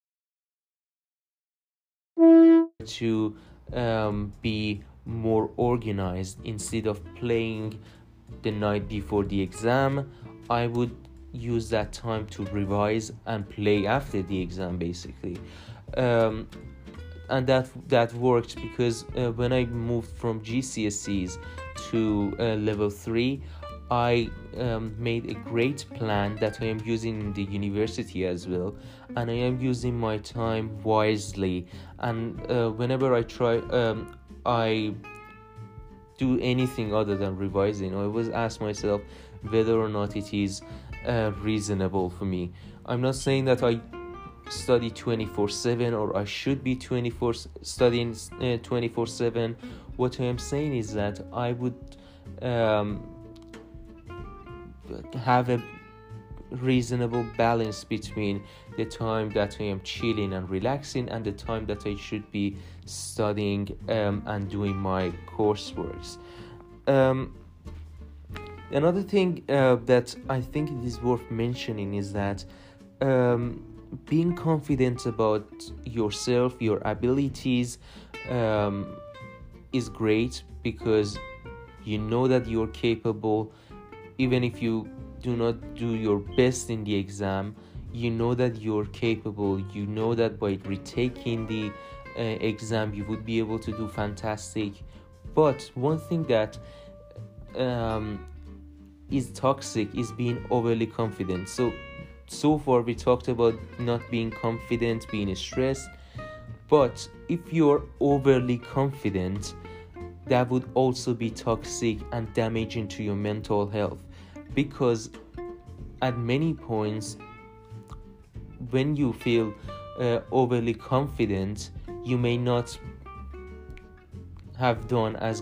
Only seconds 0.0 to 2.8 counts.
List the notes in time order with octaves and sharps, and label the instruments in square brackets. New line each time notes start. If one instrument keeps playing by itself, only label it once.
[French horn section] E4